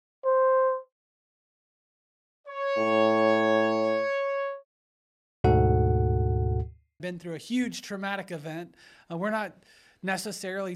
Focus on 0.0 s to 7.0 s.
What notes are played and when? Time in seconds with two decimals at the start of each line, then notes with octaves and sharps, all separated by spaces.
0.25 C5
2.47 C#5
2.77 A2
5.44 D2 G#2 B2 F#4 A4 F#5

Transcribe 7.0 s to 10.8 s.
been through a huge traumatic event. Uh, we're not necessarily